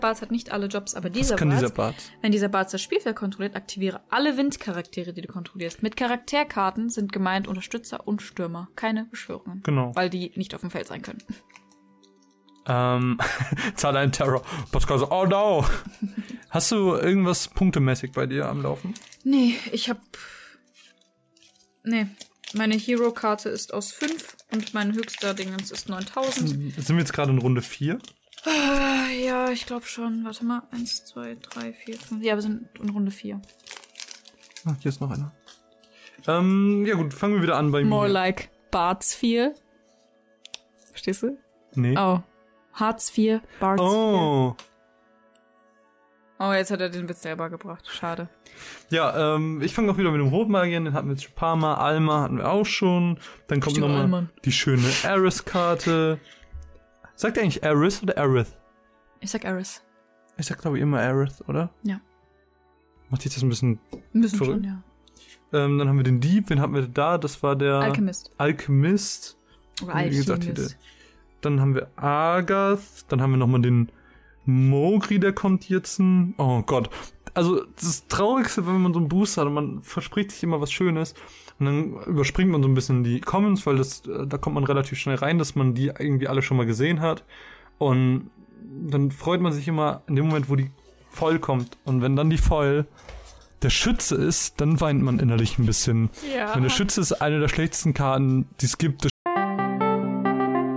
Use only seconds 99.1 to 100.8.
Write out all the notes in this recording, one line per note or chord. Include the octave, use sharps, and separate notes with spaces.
F4
G3 G4
C3 G4
G3 A4
C3
C3 G4
G4
C3
F4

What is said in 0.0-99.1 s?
Barts hat nicht alle Jobs, aber dieser Was kann Barts, dieser Barz? wenn dieser Barts das Spielfeld kontrolliert, aktiviere alle Windcharaktere, die du kontrollierst. Mit Charakterkarten sind gemeint Unterstützer und Stürmer, keine Beschwörungen. Genau. Weil die nicht auf dem Feld sein können. Ähm, zahle einen Terror. Pascal so, oh no. Hast du irgendwas punktemäßig bei dir am Laufen? Nee, ich hab. Nee. Meine Hero-Karte ist aus 5 und mein höchster Dingens ist 9000. Sind wir jetzt gerade in Runde 4? Ah, ja, ich glaube schon. Warte mal. 1, 2, 3, 4, 5. Ja, wir sind in Runde 4. Ach, hier ist noch einer. Ähm, ja gut, fangen wir wieder an bei More mir. like Barts 4. Verstehst du? Nee. Oh. Hartz 4, Barts 4. Oh. Oh, jetzt hat er den Witz selber gebracht. Schade. Ja, ähm, ich fange auch wieder mit dem Rotmagier, den hatten wir jetzt schon ein paar Mal. Alma hatten wir auch schon. Dann kommt nochmal die schöne Eris-Karte. Sagt ihr eigentlich Eris oder Aerith? Ich sag Eris. Ich sag glaube ich immer Aerith, oder? Ja. Macht dich das ein bisschen. Ein bisschen Verrückt. schon, ja. Ähm, dann haben wir den Dieb, wen hatten wir da? Das war der Alchemist. Alchemist. Oder Wie gesagt, Alchemist. Dann haben wir Agath. Dann haben wir nochmal den Mogri, der kommt jetzt. Ein, oh Gott. Also das Traurigste, wenn man so einen Booster hat und man verspricht sich immer was Schönes und dann überspringt man so ein bisschen die Commons, weil das, äh, da kommt man relativ schnell rein, dass man die irgendwie alle schon mal gesehen hat. Und dann freut man sich immer in dem Moment, wo die voll kommt. Und wenn dann die voll der Schütze ist, dann weint man innerlich ein bisschen. Ja. Wenn der Schütze ist eine der schlechtesten Karten, die es gibt. Der